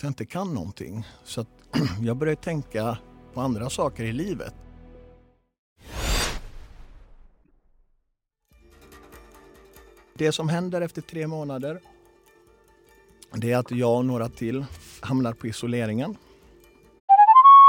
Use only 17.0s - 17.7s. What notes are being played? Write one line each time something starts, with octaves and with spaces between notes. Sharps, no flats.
G5
G#5
A5
C6
C#6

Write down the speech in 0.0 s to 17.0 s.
jag inte kan någonting. Så jag började tänka på andra saker i livet. Det som händer efter tre månader det är att jag och några till hamnar på isoleringen.